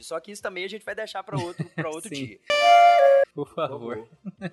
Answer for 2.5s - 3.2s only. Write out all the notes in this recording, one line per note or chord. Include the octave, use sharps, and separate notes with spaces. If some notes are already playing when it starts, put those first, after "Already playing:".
Already playing: D5
F5
C#5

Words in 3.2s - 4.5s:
Por favor.